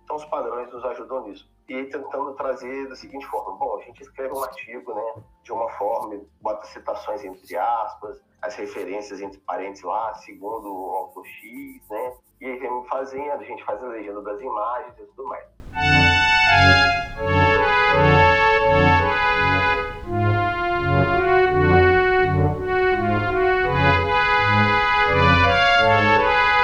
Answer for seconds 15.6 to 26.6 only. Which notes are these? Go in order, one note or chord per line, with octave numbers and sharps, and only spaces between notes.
F2 D3 F#5 A5
F#2 C#3 F5 G#5
F#2 D3 A4 C#5
G#4 B4
F2 D3 A4 C#5
F2 D3 A4 C#5
G#4 B4
F#2 C#3
G#2 F4
F#2 C#3
F#4
F2 D3 F#4
F#2 D3
F#4
G#2 F4
F#4
F2 C#3 G#4 B4
G#4 B4
G#2
F2 C#3 B4 D5
C#5 F5
G#2 A4 C#5
G#4 B4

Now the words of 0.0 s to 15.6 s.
Então, os padrões nos ajudam nisso. E tentando trazer da seguinte forma: bom, a gente escreve um artigo, né, de uma forma, bota citações entre aspas, as referências entre parênteses lá, segundo o autor X, né, e aí vem fazendo, a gente faz a legenda das imagens e tudo mais.